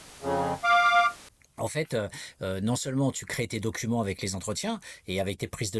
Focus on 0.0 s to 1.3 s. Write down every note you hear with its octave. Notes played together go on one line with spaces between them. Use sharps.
F2 C#3
F5 D6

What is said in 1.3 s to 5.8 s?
En fait, euh, euh, non seulement tu crées tes documents avec les entretiens et avec tes prises de